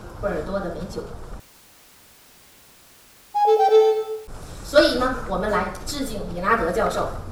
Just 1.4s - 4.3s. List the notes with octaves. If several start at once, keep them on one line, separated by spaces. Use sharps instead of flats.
G#5
A4
G5
A4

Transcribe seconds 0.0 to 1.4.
波尔多的美酒。